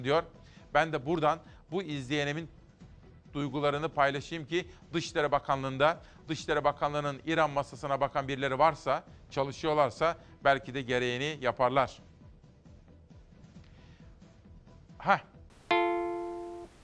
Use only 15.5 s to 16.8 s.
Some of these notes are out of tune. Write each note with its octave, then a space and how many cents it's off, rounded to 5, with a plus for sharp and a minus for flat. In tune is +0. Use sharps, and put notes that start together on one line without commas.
F4 -15 A4 +0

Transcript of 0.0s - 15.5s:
diyor. Ben de buradan bu izleyenimin duygularını paylaşayım ki Dışişleri Bakanlığı'nda Dışişleri Bakanlığı'nın İran masasına bakan birileri varsa, çalışıyorlarsa belki de gereğini yaparlar. Heh,